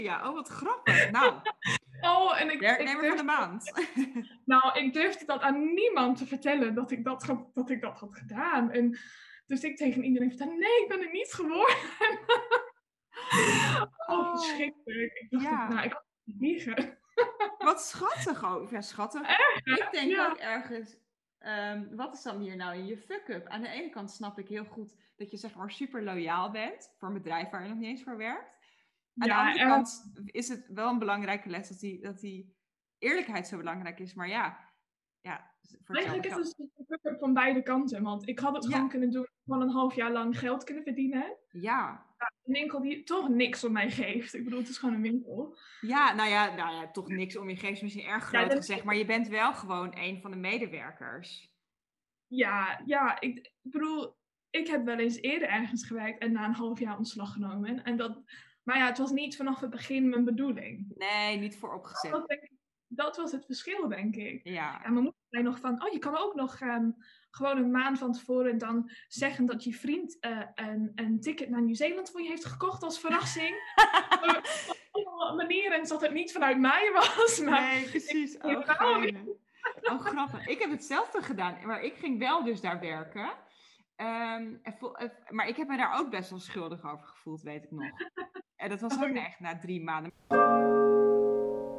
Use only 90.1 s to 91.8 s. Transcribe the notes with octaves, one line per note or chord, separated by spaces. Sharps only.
C#3 A#3 C5 D5